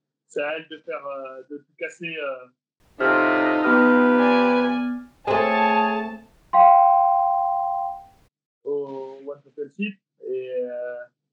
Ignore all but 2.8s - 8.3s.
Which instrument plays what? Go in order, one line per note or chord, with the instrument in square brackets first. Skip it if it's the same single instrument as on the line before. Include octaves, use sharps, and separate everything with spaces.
[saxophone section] A2 C3 [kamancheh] D#4 [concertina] F4 A4 [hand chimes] F6
[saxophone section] C3 F3 G4 [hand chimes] B3 F6 [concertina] B4
[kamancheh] D5 G#5
[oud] A3 C4 [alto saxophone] G#4 [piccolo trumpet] C#5 [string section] A5
[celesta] F5 G5 C6